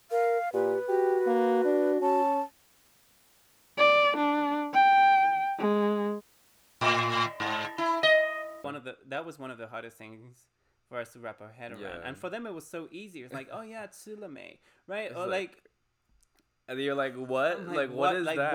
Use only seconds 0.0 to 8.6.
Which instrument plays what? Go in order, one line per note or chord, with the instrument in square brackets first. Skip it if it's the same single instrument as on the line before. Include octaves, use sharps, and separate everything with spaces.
[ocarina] A#4 [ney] F5
[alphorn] A#2 [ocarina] G4 [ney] B4
[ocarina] F#4 [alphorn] G4
[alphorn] A#3
D4
[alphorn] C#4 [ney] A5
[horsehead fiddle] D5
D4
G5
G#3
[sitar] A2
G#2
E4
D#5